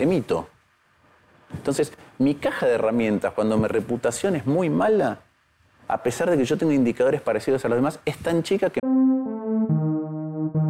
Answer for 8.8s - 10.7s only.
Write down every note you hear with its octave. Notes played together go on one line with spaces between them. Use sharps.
C4
A3
D#3
D#3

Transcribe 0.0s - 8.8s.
emito. Entonces, mi caja de herramientas, cuando mi reputación es muy mala, a pesar de que yo tengo indicadores parecidos a los demás, es tan chica que